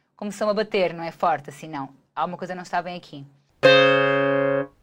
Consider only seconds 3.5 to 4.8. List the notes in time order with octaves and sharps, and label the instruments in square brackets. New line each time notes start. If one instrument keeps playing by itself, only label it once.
[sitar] C#3 C5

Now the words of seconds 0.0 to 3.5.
começou a bater, não é forte, assim não. Alguma coisa não está bem aqui.